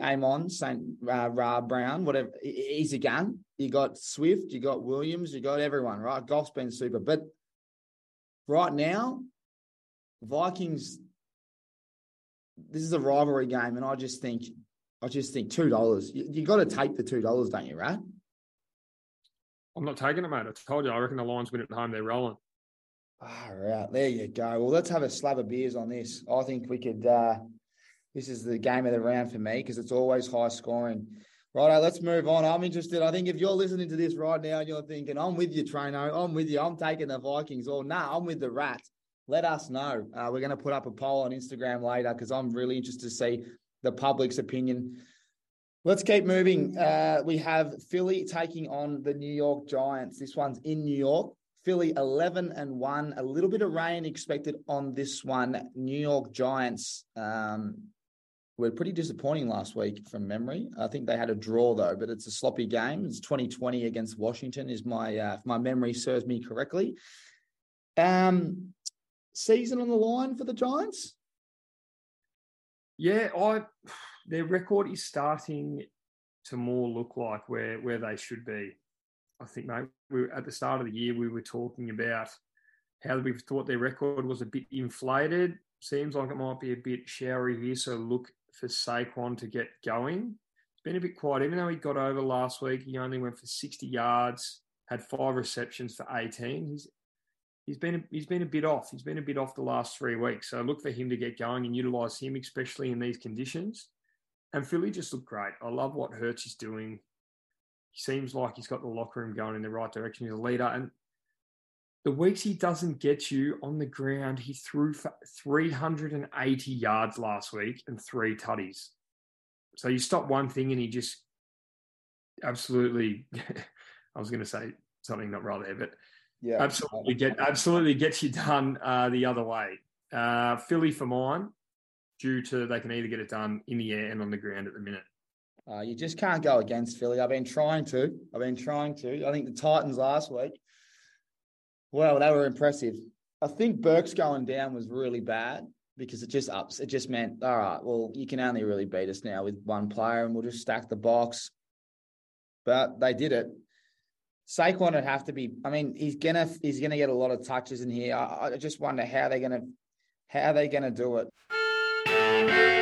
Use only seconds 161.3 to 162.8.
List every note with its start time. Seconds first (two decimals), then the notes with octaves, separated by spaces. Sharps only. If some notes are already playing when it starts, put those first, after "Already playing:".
161.50 A4 F6
162.07 A2 G4 A4 E5 A5 E6
162.49 C4 F#4 F5 G6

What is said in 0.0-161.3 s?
Amon Saint uh, Ra Brown, whatever. He's a gun. You got Swift, you got Williams, you got everyone. Right, Goff's been super. But right now, Vikings. This is a rivalry game, and I just think I just think two dollars. You, you got to take the two dollars, don't you, right? I'm not taking it, mate. I told you. I reckon the Lions win at home. They're rolling. Ah, right. There you go. Well, let's have a slab of beers on this. I think we could. uh This is the game of the round for me because it's always high scoring. Righto, let's move on. I'm interested. I think if you're listening to this right now and you're thinking, I'm with you, Traino, I'm with you, I'm taking the Vikings, or nah, I'm with the Rats, let us know. Uh, we're going to put up a poll on Instagram later because I'm really interested to see the public's opinion. Let's keep moving. Uh, we have Philly taking on the New York Giants. This one's in New York. Philly 11 and 1. A little bit of rain expected on this one. New York Giants um, were pretty disappointing last week from memory. I think they had a draw though, but it's a sloppy game. It's 2020 against Washington, is my uh, if my memory serves me correctly. Um, season on the line for the Giants. Yeah, I their record is starting to more look like where where they should be. I think, mate, we at the start of the year we were talking about how we thought their record was a bit inflated. Seems like it might be a bit showery here, so look for Saquon to get going. It's been a bit quiet, even though he got over last week. He only went for 60 yards, had five receptions for 18. He's he's been he's been a bit off. He's been a bit off the last three weeks. So look for him to get going and utilise him, especially in these conditions. And Philly just looked great. I love what Hurts is doing. He seems like he's got the locker room going in the right direction. He's a leader. And the weeks he doesn't get you on the ground, he threw for 380 yards last week and three tutties. So you stop one thing and he just absolutely, I was going to say something not right there, but yeah, absolutely get absolutely gets you done uh, the other way. Uh, Philly for mine, due to they can either get it done in the air and on the ground at the minute. Uh, you just can't go against Philly. I've been trying to. I've been trying to. I think the Titans last week, well, they were impressive. I think Burks going down was really bad because it just ups. It just meant, all right, well, you can only really beat us now with one player, and we'll just stack the box. But they did it. Saquon would have to be. I mean, he's gonna he's gonna get a lot of touches in here. I, I just wonder how they're gonna how they're they gonna do it.